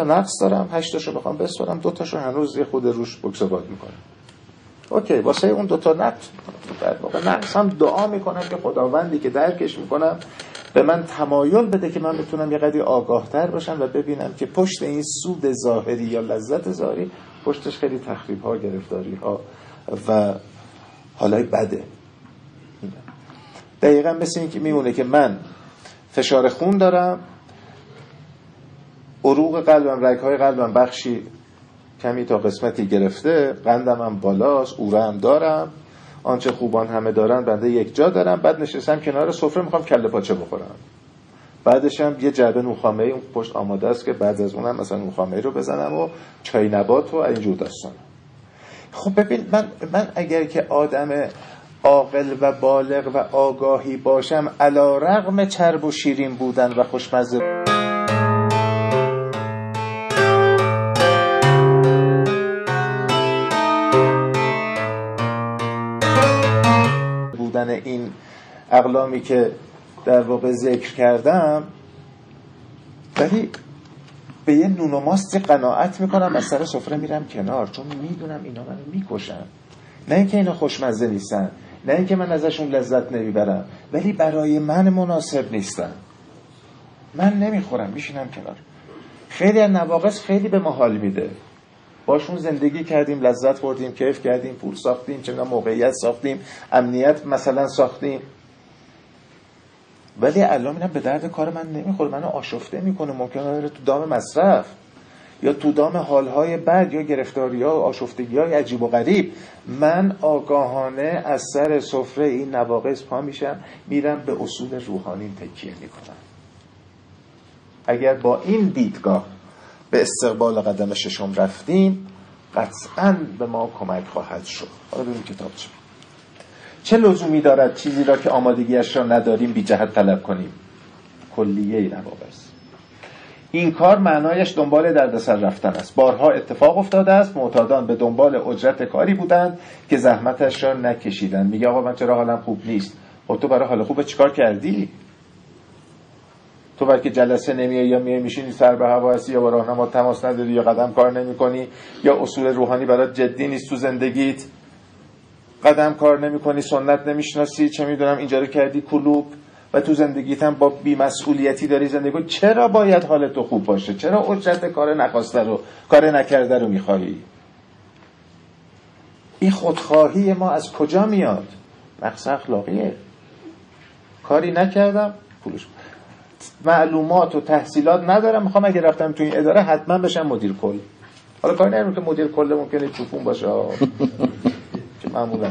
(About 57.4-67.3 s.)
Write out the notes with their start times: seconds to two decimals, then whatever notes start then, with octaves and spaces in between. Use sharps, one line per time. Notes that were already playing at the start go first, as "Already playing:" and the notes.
Already playing: F3 A3
57.66 G#3 G#4
58.08 A2
58.50 A3
58.91 C3
59.33 A2
59.74 A3
60.10 G#4
60.16 A2 G4
60.58 A2
60.96 G#4
61.00 F3 G4
61.42 C#3
61.83 F3
62.26 G#3
62.67 C3 F#4
63.09 A3 E4
63.51 A3 D#4
63.92 C3
64.34 A3
64.76 A2
65.18 A#2
65.59 A#2
66.02 A2 D#4
66.15 C4
66.22 C#4
66.43 A2
66.64 A#3
66.84 C#3